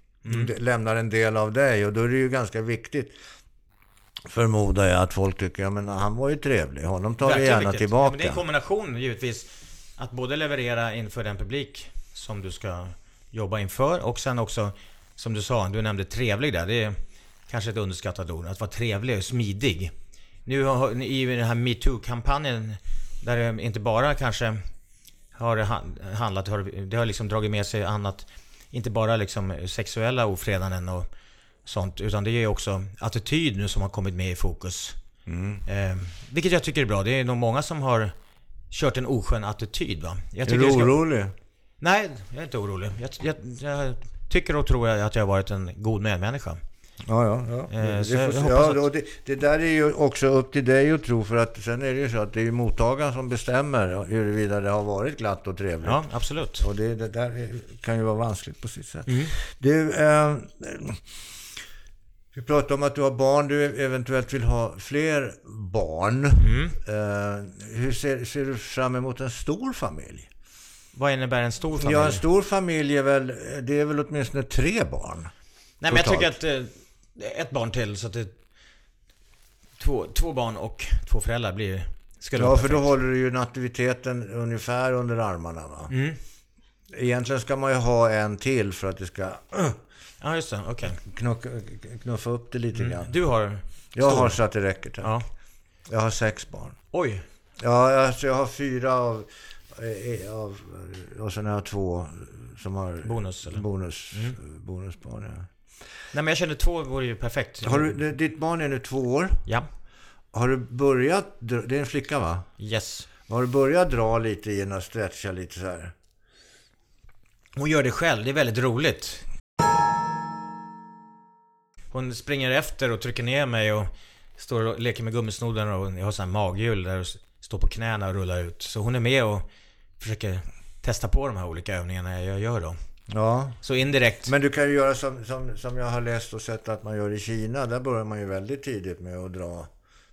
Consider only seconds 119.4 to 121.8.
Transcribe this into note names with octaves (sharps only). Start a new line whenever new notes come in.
D#3 F3 A3 A4 G#5 A#5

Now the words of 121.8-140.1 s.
Hon springer efter och trycker ner mig och står och leker med gummisnoddarna och jag har sån här maghjul där och står på knäna och rullar ut. Så hon är med och försöker testa på de här olika övningarna jag gör då. Ja. Så indirekt. Men du kan ju göra som, som, som jag har läst och sett att man gör i Kina. Där börjar man ju väldigt tidigt med att dra.